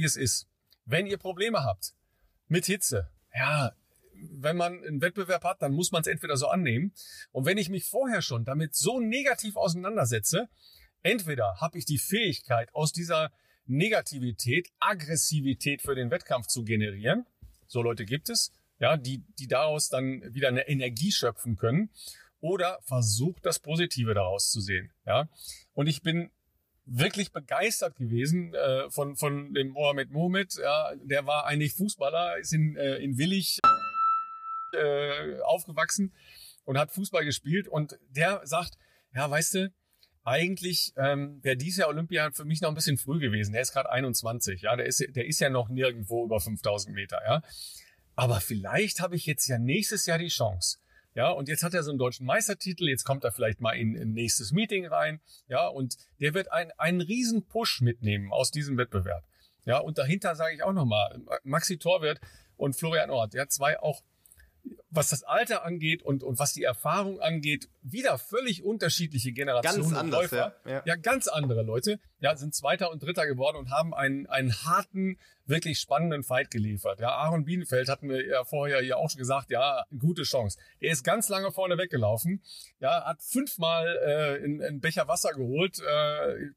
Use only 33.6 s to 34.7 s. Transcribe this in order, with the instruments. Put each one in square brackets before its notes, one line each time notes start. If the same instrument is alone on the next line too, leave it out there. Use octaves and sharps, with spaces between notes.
[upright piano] E6